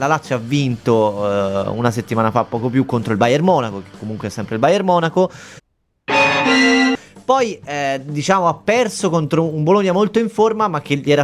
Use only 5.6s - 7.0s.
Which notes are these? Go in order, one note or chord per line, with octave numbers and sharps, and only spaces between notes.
C#4 D4 G#4 C#5 A5 D#6
A#3 C4 F6 B6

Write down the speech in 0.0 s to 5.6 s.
La Lazio ha vinto eh, una settimana fa, poco più, contro il Bayern Monaco, che comunque è sempre il Bayern Monaco.